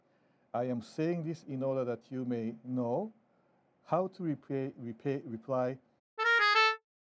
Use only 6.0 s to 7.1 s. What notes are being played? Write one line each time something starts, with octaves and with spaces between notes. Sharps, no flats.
A4
A#4
G#4
A4